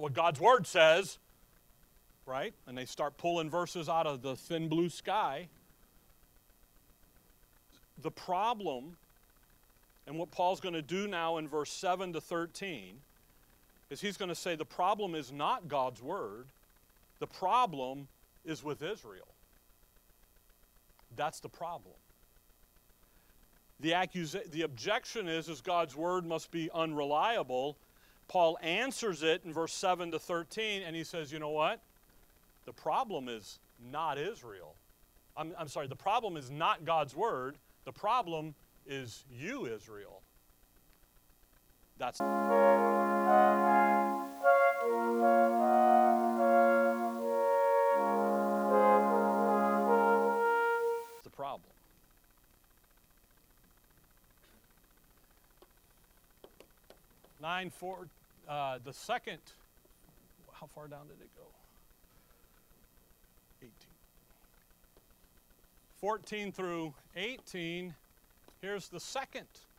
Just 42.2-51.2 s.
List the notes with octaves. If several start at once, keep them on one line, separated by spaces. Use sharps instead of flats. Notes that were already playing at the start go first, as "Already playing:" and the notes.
Already playing: G#3 C#4 F4
A#4 C#5
D#5 F#5
F5 G#5
C#5 F5
A#3 F4 A#4
C#5 F5
D#5 F#5
C#5 F5
A#4 C#5
G#3 C#4 F4
G#4 C5
A#4
G#4
A#4
A#4